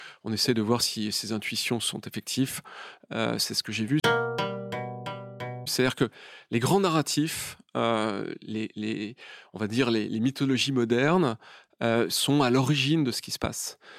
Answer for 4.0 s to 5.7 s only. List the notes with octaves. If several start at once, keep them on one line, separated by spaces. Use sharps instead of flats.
B2 A#3
G3
B2
G3
B2